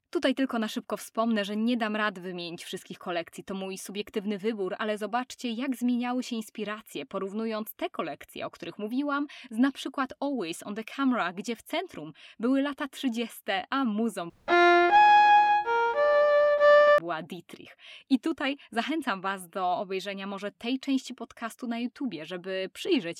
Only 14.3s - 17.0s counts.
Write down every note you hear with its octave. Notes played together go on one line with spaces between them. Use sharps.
F4
G#5
A#4
D5
D5